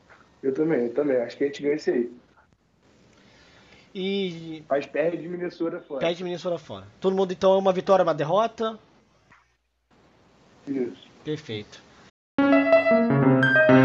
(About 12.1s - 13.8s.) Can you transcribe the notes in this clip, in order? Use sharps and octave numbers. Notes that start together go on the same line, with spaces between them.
C#4
E5
E5
A#3
C#3
C3
G6
D#5
C3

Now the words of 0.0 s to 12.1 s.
Eu também, eu também. Acho que a gente ganha esse aí. E Mas perde de Minnesota fora. perde Minnesota fora. Todo mundo então é uma vitória, uma derrota. Isso. Perfeito.